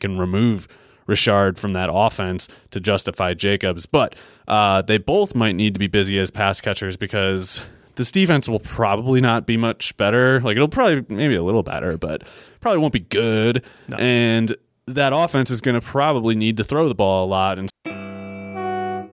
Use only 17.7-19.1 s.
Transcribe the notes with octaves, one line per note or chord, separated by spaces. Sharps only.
G2 E4
F#4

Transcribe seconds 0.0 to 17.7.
can remove Richard from that offense to justify Jacobs, but uh, they both might need to be busy as pass catchers because this defense will probably not be much better. Like it'll probably maybe a little better, but probably won't be good. No. And that offense is going to probably need to throw the ball a lot, and